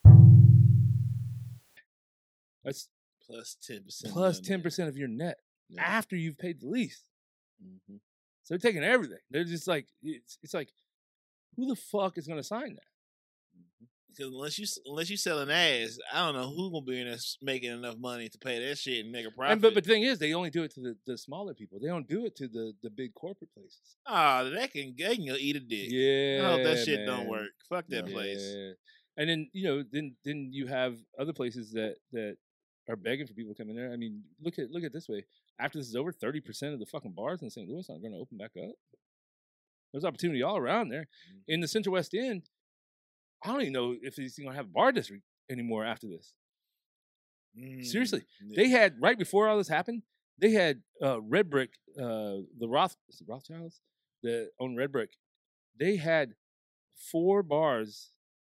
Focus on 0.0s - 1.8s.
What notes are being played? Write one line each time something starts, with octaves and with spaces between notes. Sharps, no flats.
G#2 B2 D3 E3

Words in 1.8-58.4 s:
that's Plus ten percent. plus 10% of your net Yeah. after you've paid the lease Mhm. so they're taking everything they're just like it's, it's like who the fuck is going to sign that Because unless you unless you selling ass, I don't know who gonna be in there making enough money to pay that shit and make a profit. And but but the thing is, they only do it to the, the smaller people. They don't do it to the, the big corporate places. ah, that can they can go eat a dick. Yeah, I hope that shit don't work. Fuck that Yeah. place. And then you know, then then you have other places that that are begging for people to come in there. I mean, look at look at this way. After this is over, thirty percent of the fucking bars in St. Louis aren't going to open back up. There's opportunity all around there. In the Central West End, I don't even know if he's going to have a bar district anymore after this. Seriously, Mm, They had right before all this happened, they had uh, Red Brick, uh, the Roth is it Rothschilds that own Red Brick. They had four bars,